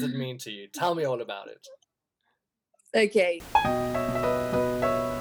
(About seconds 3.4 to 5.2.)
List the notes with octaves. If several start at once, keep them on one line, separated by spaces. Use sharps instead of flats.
G#5
B2 D#5 G5
C#5 E5
B2
E5
B4 D#5
B2 B4 D#5
C#5 E5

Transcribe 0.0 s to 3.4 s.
it mean to you? Tell me all about it. Okay,